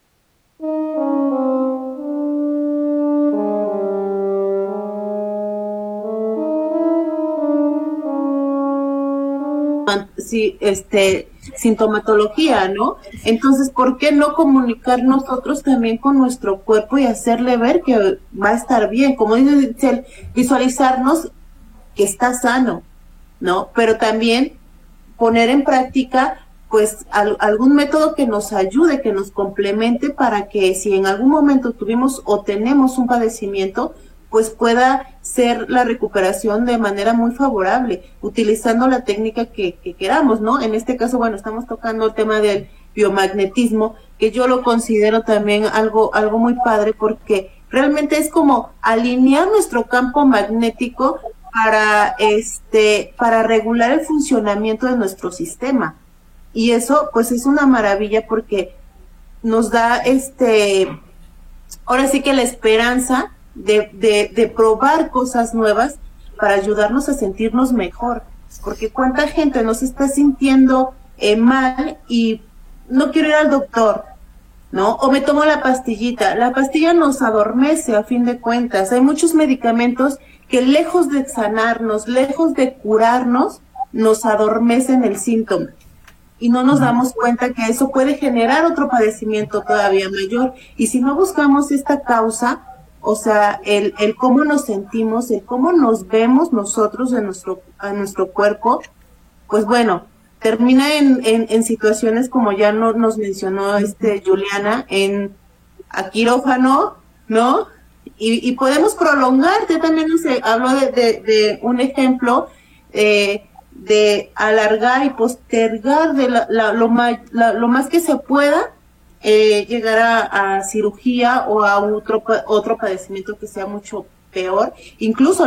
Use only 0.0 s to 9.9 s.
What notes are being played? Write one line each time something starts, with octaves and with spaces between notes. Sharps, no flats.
D#4
C#4
C4
D4
G#3
G3
G#3
A3
D#4
E4
D#4
D4
D#4
C#4
D4